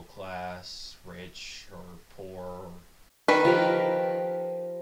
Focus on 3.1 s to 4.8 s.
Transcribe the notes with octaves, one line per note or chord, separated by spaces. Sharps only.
D#3 B4
F3 G4 A#4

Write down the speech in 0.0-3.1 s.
class rich or poor